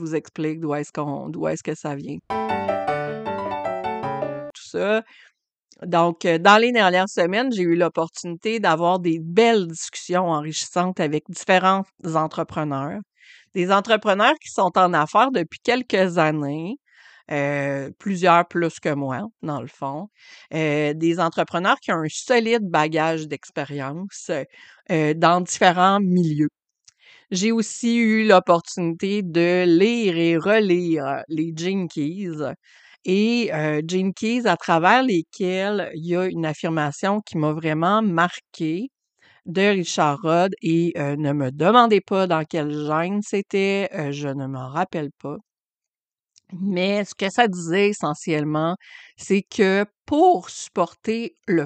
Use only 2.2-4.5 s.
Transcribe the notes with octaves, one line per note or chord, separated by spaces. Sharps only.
A3 G5 B5
G2 F#5 A5
D4 E5 G5
D3 D5 F#5
A3
G2 A5
B5
D4
F#5 A5
F#3 E5 G5
A3 F#5 A5
C#3 G5 B5
D4